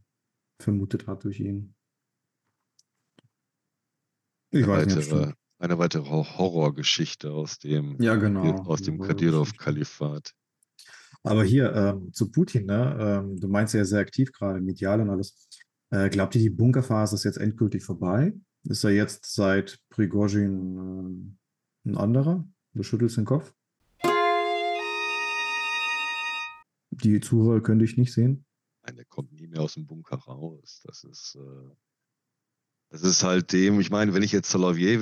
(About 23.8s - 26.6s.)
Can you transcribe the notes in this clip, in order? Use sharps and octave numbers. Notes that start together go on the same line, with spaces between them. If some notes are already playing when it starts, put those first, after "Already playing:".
F4 G#4 F5
A#5 D#6